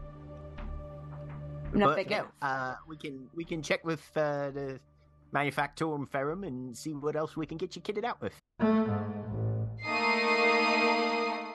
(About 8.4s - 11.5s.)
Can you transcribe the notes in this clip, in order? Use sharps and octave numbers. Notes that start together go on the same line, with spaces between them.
A3
G#2
A1
A3 A#3 D#4 D#6 C7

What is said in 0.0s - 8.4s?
I'm not But big no, enough. uh, we can we can check with uh, the Manufactorum Ferrum and see what else we can get you kitted out with.